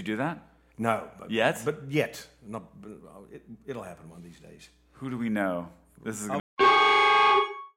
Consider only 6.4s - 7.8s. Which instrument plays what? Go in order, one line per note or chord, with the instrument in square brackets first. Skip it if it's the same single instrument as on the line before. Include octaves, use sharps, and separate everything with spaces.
[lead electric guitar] G4 G#4 [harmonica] C#6